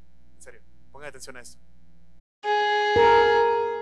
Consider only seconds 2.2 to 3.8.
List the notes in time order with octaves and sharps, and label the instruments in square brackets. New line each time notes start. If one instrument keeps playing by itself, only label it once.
[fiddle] G#4
[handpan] A#4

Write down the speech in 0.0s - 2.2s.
en serio, pongan atención a esto.